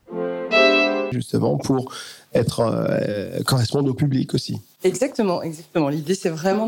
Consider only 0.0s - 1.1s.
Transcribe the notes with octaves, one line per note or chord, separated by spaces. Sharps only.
F3 A3 C4
G#3 B3 D4 G4 C5 E5